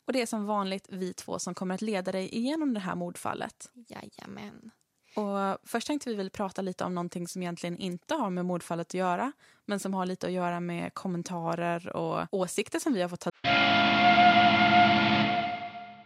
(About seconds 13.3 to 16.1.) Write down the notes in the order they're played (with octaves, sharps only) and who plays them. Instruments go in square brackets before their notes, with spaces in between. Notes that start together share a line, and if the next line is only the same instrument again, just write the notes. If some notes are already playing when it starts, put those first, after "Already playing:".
[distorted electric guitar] C#2 A2 [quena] F5